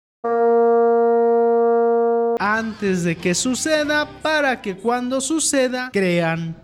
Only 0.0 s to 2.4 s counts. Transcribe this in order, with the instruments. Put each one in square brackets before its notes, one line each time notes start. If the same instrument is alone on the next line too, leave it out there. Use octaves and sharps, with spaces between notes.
[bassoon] A#3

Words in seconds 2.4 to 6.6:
antes de que suceda para que cuando suceda crean.